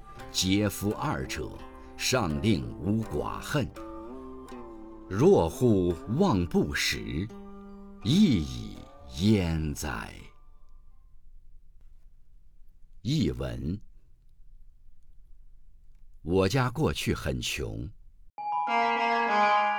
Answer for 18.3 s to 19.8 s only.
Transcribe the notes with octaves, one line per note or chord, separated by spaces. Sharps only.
G#5
B5
A#3 F6
B6
A#3 D#7
G#6
G#3 D6
D7
F7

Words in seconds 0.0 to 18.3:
皆夫二者，上令无寡恨。若乎望不食，亦以焉哉？译文：我家过去很穷，